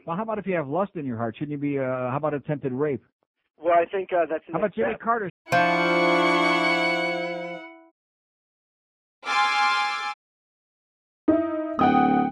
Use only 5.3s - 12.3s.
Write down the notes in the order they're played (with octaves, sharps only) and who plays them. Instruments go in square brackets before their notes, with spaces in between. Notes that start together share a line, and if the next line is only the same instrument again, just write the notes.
[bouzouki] F3 [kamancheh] D4 C#6 [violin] E4 F#5
[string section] G#5 C6 D6 E6 F6 A6
[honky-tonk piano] D#4 E4
[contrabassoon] D1 [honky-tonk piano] F#5 G5 D#6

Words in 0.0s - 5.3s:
Well, how about if you have lust in your heart? Shouldn't you be? Uh, how about attempted rape? Well, I think uh, that's How about Jimmy step. Carter